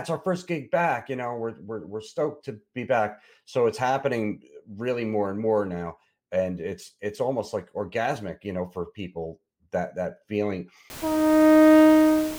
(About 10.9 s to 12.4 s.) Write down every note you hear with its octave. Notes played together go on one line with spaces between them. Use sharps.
D#4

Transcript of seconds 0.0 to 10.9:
it's our first gig back. You know, we're we're we're stoked to be back." So it's happening really more and more now, and it's it's almost like orgasmic, you know, for people that that feeling.